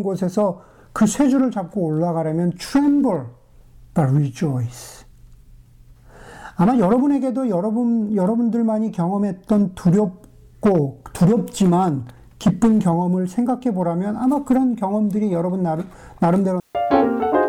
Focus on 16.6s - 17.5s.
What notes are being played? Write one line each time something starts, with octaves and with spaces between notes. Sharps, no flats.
D5 F5
C4 C#4 F4 A4 C#5 G5
A#3 C4 G4 A#4
A4 F#5
D#4 F4 F#4 G#4 C5 D#5